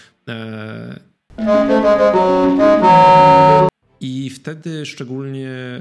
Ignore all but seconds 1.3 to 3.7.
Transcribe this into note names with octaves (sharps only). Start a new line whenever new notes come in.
A3
G#3
C#4
A3 C5
G#3 G#4
G#3 C5
F#3 F#4
C#4
C#4
G#3 D#4
A3
F#3
E3
D#3
C#4
D#3
A4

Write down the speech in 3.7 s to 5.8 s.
I wtedy szczególnie